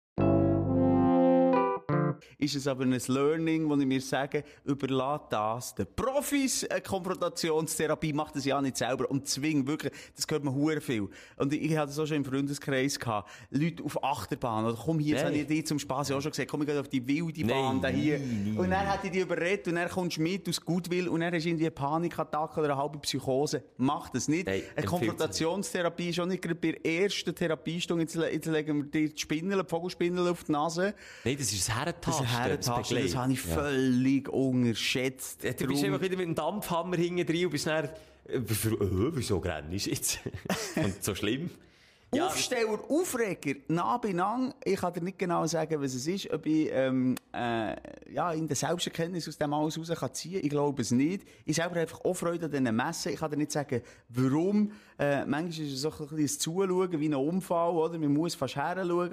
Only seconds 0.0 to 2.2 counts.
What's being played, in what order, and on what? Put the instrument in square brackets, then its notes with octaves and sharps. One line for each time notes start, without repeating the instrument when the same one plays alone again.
[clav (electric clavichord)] G1 E5 [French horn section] C#4 E4
[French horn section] F3 C4
[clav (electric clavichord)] G4 B4
D3 F3